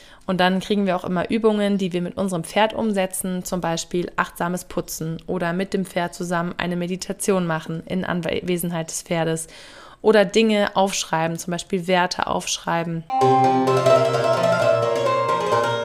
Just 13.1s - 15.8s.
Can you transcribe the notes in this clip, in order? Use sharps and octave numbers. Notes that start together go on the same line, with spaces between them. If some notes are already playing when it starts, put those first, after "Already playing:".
Already playing: C4
C3
F3
C3 E5
F5
A#3 E5
F5
E5
A#2 F5
E5
F3 F5
E5
F5
A#2 E5
A#3 C#5
C#5
A#2 C5
F3 A#4
G#4
C5
A#2 A#4
A#4